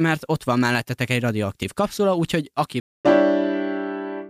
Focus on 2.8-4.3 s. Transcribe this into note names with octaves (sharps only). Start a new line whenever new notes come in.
G3 D4 E4 G4 C#5